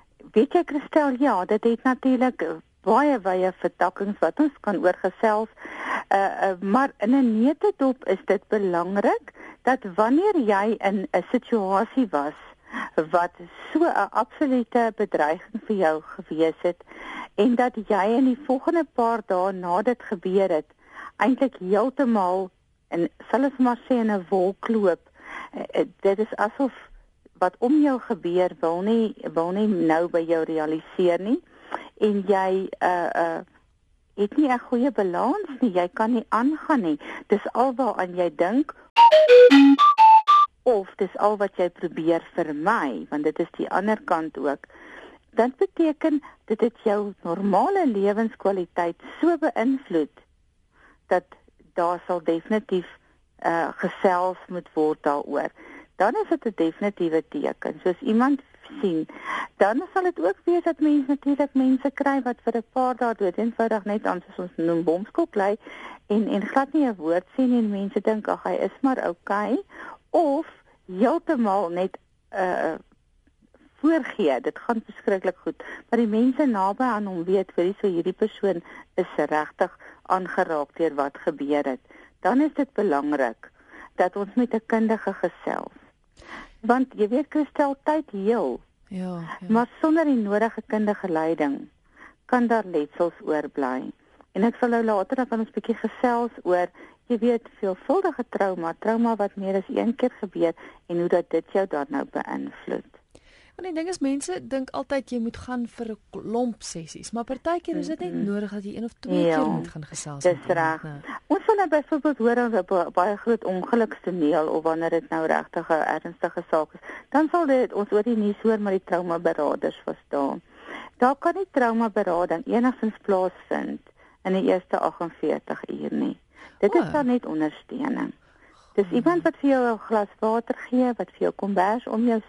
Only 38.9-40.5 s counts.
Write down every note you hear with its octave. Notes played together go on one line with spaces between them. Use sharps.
A#5
D#5
B4
C#4
D6
A5
D6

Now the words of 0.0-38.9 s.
Weet jy Christel, ja, dit het natuurlik baie baie vertakkings wat ons kan oorgesels. Uh, uh maar in 'n neutedop is dit belangrik dat wanneer jy in 'n situasie was wat so 'n absolute bedreiging vir jou gewees het en dat jy in die volgende paar dae na dit gebeur het eintlik heeltemal en sal ons maar sê in 'n wolk loop. Uh, dit is asof wat om jou gebeur wil nie wil nie nou by jou realiseer nie en jy uh uh het nie 'n goeie balans nie. Jy kan nie aangaan nie. Dis alwaaraan jy dink